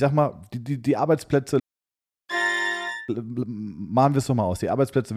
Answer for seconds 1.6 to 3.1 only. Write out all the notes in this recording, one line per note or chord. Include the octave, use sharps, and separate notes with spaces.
G3 F4 A#5 A6 A#6